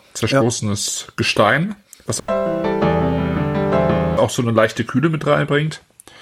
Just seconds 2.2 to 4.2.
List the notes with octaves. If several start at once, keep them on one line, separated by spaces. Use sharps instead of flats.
G3 C5 E5
E3
G3 A4 D5
E2 A4 D5
C3
G3
D3
G3
E2 C5 E5
E2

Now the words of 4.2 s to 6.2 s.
auch so eine leichte Kühle mit reinbringt.